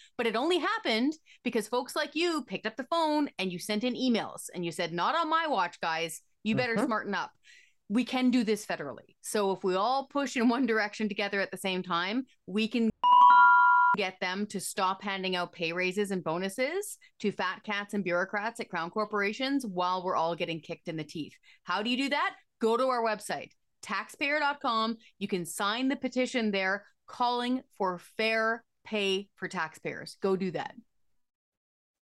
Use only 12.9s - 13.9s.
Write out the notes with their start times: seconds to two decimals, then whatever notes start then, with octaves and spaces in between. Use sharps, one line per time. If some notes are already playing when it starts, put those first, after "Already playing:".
13.04 B5
13.12 C6
13.21 C#6
13.30 F6